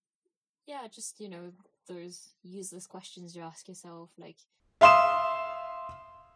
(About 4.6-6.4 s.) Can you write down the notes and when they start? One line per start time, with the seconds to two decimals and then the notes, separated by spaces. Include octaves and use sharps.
4.81 E5 F5 C6 D#6 E7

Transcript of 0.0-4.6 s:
Yeah, just, you know, those useless questions you ask yourself, like